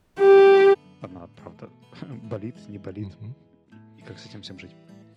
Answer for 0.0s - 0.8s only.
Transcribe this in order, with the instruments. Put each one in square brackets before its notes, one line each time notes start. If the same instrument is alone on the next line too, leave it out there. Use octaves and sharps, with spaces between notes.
[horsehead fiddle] G4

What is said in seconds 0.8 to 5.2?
она, правда, болит, не болит, и как с этим всем жить.